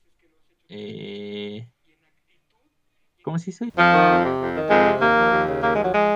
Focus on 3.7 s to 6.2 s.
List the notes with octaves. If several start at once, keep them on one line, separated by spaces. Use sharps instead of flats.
F2 F3
D#3
F2
C3
F2
D#3
F2 G#3
C3
D#2 A#3
F3
D#2
C#3
D#2 A#3
G#3
F3 F#3
G#3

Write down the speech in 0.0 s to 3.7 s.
eh, ¿cómo se dice?